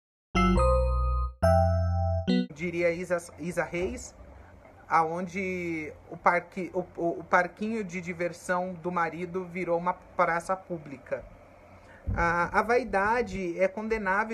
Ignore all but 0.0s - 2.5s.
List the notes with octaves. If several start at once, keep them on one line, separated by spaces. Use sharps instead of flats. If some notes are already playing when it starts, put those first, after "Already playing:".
G1 F#3 F4 E6 C7
B1 C5 D#6
F2 E5 G5
F#3 B3